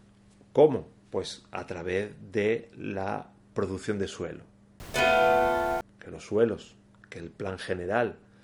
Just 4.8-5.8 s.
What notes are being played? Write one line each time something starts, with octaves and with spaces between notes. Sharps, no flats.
A3 B3 E4 F4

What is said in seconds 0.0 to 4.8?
¿Cómo? Pues a través de la producción de suelo